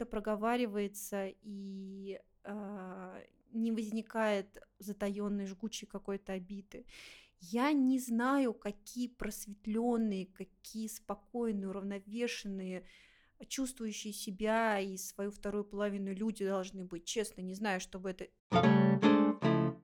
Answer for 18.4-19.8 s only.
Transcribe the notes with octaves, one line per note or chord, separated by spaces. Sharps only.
B1 F#2 F3 A4 F5
C#3 G3 A3 C#4 C#5
G#3 A3 D4 G#4 C5
C#2 F3 A3 E4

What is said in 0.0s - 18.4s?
проговаривается и а, не возникает затаенной жгучей какой-то обиды. Я не знаю, какие просветленные, какие спокойные, уравновешенные, чувствующие себя и свою вторую половину люди должны быть. Честно, не знаю, чтобы это